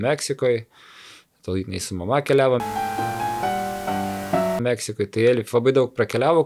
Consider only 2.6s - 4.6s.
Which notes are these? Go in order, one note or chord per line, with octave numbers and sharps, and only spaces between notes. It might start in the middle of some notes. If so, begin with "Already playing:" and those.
Already playing: G#2 A3 G#5
G5
A#2 G5
G#5
G3 F#5
G2 F#5
F#3 E5